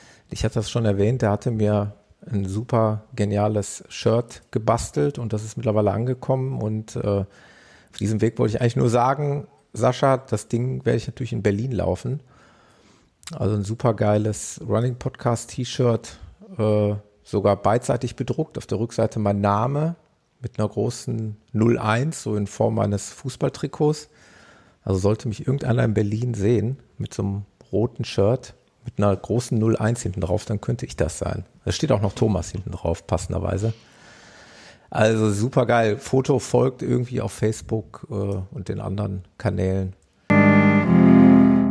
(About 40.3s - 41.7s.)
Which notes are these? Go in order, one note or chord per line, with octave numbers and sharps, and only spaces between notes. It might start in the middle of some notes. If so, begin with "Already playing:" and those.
Already playing: G#2 D#3 G3 D4
F2 C3 F3 G#3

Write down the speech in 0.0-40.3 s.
Ich hatte das schon erwähnt, der hatte mir ein super geniales Shirt gebastelt und das ist mittlerweile angekommen und äh, auf diesem Weg wollte ich eigentlich nur sagen, Sascha, das Ding werde ich natürlich in Berlin laufen. Also ein super geiles Running Podcast T-Shirt, äh, sogar beidseitig bedruckt. Auf der Rückseite mein Name mit einer großen 01, so in Form eines Fußballtrikots. Also sollte mich irgendeiner in Berlin sehen mit so einem roten Shirt mit einer großen 01 hinten drauf, dann könnte ich das sein. Da steht auch noch Thomas hinten drauf, passenderweise. Also super geil. Foto folgt irgendwie auf Facebook äh, und den anderen Kanälen.